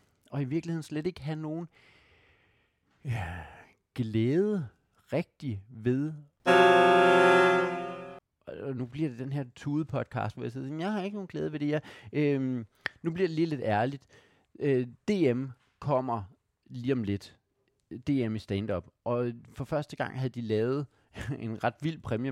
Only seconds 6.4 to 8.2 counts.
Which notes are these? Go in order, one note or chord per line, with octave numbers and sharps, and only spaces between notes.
C3 F3 F#3